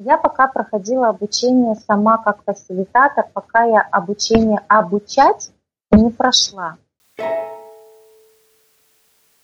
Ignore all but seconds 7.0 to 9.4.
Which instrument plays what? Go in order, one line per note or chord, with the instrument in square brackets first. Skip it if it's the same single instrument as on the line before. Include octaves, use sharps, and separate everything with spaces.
[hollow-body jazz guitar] A4 E5 G#5 A#5